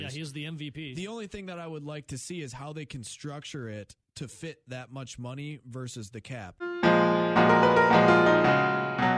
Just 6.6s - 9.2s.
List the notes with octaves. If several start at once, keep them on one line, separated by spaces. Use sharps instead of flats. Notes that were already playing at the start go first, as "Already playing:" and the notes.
Already playing: F4
A#2 F3 G#3
A#2 F3 G#3 F#4
A#4
B4
A#4
A#2 F3 G#3 F#4
F4
D#4
C#3 G#3 F#4
B2 F#3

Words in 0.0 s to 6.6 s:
Yeah, he's the MVP. The only thing that I would like to see is how they can structure it to fit that much money versus the cap.